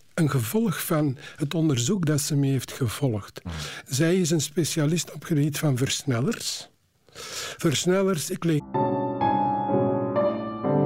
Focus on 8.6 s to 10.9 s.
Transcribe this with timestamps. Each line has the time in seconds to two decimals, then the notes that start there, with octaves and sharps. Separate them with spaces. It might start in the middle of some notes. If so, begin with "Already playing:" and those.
Already playing: C2
8.74 B2 G#3 C#4 A5
9.21 C2 G#5
9.68 B2 G#3 C#4
10.16 A1 D5
10.63 D3 G3 C4